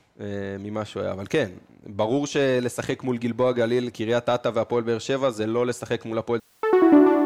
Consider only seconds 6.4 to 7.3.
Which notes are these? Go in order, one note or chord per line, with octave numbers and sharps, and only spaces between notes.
A4
F#4
E4
D4
D4